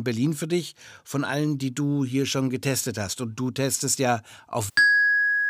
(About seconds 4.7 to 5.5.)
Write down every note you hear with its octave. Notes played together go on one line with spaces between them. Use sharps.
G#6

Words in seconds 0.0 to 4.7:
Berlin für dich von allen, die du hier schon getestet hast? Und du testest ja auf